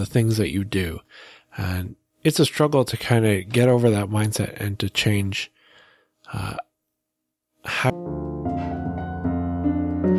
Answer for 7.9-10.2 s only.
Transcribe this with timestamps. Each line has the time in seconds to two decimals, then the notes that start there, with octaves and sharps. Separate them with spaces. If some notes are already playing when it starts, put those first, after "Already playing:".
Already playing: D3 F3
8.06 D2
8.45 F2 F5
8.71 F#5
8.85 F2
8.98 F#5
9.24 F2
9.64 D4
10.04 F#3